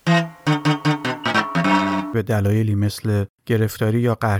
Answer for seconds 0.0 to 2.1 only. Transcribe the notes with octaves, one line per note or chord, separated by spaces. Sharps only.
E3
D3
D3
D3
B2
A2
G#2
E2
F#2